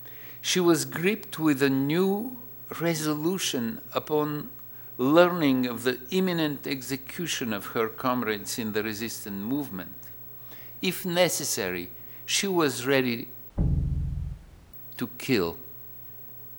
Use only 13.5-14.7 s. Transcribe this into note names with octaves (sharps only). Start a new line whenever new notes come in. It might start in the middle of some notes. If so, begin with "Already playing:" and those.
D#1 B1 E2 C#3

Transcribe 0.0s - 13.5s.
She was gripped with a new resolution upon learning of the imminent execution of her comrades in the resistance movement. If necessary, she was ready